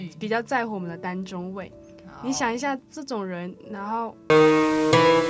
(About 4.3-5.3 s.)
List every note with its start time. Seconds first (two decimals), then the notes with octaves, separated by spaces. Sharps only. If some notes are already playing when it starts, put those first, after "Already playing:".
Already playing: D#3
4.93 E3